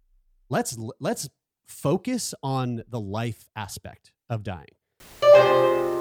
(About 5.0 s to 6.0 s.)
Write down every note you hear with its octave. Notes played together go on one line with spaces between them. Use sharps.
D5
C3 F3 G#3 C5